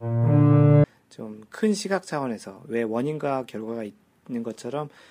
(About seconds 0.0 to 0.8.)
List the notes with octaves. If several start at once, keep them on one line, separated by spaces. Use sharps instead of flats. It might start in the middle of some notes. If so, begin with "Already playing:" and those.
Already playing: A#2
D3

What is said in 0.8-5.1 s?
좀 큰 시각 차원에서 왜 원인과 결과가 있는 것처럼